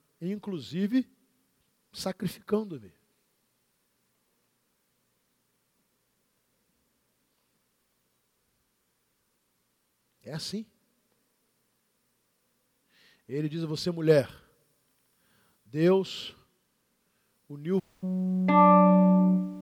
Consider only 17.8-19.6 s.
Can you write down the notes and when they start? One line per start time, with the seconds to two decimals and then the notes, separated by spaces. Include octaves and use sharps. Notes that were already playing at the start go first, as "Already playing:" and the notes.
18.02 F#3
18.48 D4